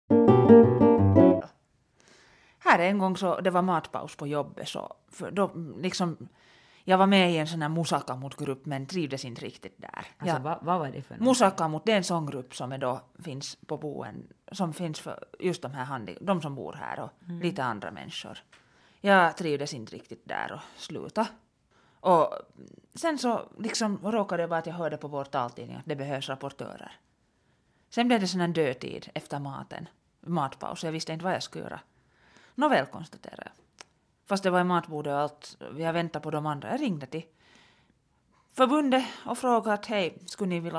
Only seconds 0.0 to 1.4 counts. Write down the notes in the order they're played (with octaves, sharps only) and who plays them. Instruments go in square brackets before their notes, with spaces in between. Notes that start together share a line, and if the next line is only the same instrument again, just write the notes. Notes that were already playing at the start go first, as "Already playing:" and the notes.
[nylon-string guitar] A#3 D4
B2 G4
A#3 D4
B2
A#3 D4
G2
F#3 C#4 E4